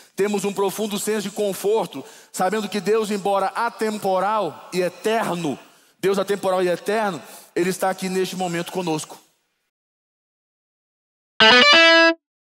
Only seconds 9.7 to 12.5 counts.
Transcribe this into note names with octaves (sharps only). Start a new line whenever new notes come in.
A3
B3
D5
E4